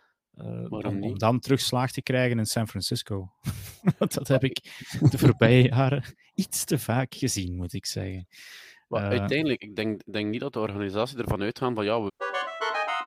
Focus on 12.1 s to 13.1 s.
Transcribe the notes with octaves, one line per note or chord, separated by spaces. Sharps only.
G4 B4 C#5
C#5 D5 F#5 C6 C#6
E5
A4 A#4 E5 C6 C#6 F#6
D#5 G5 G#5
F5 F#5 A#5 C6 D#6 E6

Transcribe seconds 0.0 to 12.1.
Uh, om, om, dan terugslag te krijgen in San Francisco. dat heb ik de voorbije jaren iets te vaak gezien, moet ik zeggen. Maar uh, uiteindelijk, ik denk, denk niet dat de organisatie ervan uitgaat van ja, we